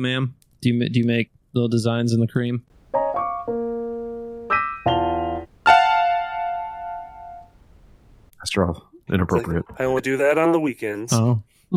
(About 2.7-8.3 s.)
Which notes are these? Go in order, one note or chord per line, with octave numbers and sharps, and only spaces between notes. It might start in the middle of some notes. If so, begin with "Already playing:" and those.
C#5 D#5 G#5 A#5
F5 C#6 D6
A#3
D6 E6 G6 A#6 B6 D#7
E2 F4 A5 F7 G7
F5 F#5 A5 F6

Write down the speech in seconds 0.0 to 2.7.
ma'am? Do you do you make little designs in the cream?